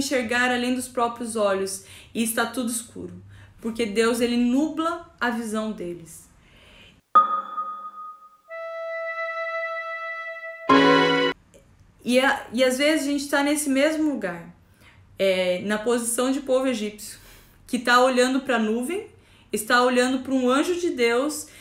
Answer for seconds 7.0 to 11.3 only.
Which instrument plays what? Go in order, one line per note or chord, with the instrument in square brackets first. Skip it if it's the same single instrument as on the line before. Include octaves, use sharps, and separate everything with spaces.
[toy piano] D#6
[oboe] E5
[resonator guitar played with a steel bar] E3 C#4 G#4 [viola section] F#4 B4 B5 [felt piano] C6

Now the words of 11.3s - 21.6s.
E, a, e às vezes a gente está nesse mesmo lugar, é, na posição de povo egípcio, que está olhando para a nuvem, está olhando para um anjo de Deus,